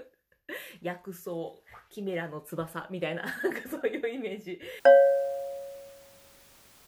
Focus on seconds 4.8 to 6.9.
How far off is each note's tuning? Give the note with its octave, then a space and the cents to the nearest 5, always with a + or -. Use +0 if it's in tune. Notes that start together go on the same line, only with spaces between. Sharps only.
C#5 -5 F5 +0